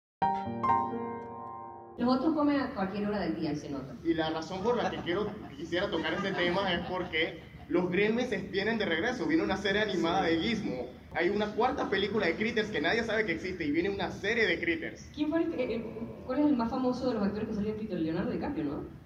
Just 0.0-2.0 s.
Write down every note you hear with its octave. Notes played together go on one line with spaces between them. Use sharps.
G3 G5 A#5
A#2
C6
A#2 G5 A#5
A#3